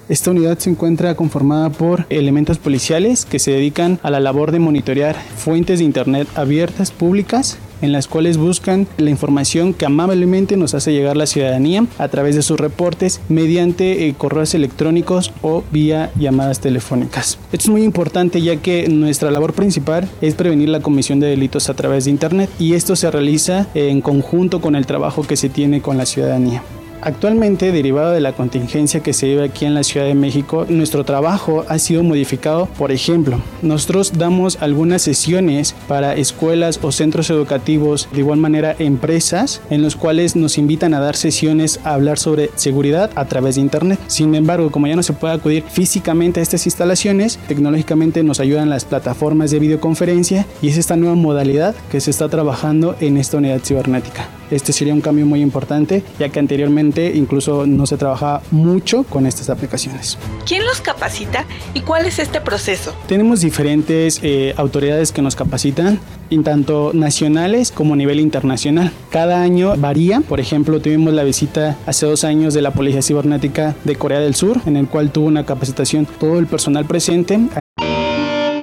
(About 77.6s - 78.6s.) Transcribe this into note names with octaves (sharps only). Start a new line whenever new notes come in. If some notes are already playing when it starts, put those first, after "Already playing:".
D#2 D5 A#5
D4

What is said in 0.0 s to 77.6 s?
Esta unidad se encuentra conformada por elementos policiales que se dedican a la labor de monitorear fuentes de Internet abiertas, públicas, en las cuales buscan la información que amablemente nos hace llegar la ciudadanía a través de sus reportes mediante eh, correos electrónicos o vía llamadas telefónicas. Esto es muy importante ya que nuestra labor principal es prevenir la comisión de delitos a través de Internet y esto se realiza en conjunto con el trabajo que se tiene con la ciudadanía. Actualmente, derivado de la contingencia que se vive aquí en la Ciudad de México, nuestro trabajo ha sido modificado. Por ejemplo, nosotros damos algunas sesiones para escuelas o centros educativos, de igual manera empresas, en los cuales nos invitan a dar sesiones a hablar sobre seguridad a través de Internet. Sin embargo, como ya no se puede acudir físicamente a estas instalaciones, tecnológicamente nos ayudan las plataformas de videoconferencia y es esta nueva modalidad que se está trabajando en esta unidad cibernética. Este sería un cambio muy importante, ya que anteriormente incluso no se trabajaba mucho con estas aplicaciones. ¿Quién los capacita y cuál es este proceso? Tenemos diferentes eh, autoridades que nos capacitan tanto nacionales como a nivel internacional. Cada año varía, por ejemplo, tuvimos la visita hace dos años de la Policía Cibernética de Corea del Sur, en el cual tuvo una capacitación todo el personal presente a